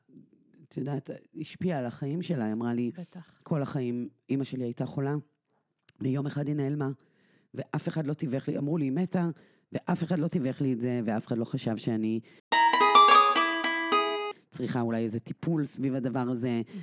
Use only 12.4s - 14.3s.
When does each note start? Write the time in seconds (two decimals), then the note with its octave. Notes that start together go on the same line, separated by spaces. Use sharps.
12.52 E4 A#5
12.73 B5
12.81 G#4
12.95 D6
13.08 C#5 D6
13.15 D#6
13.36 E4 D6
13.64 E4
13.92 G#4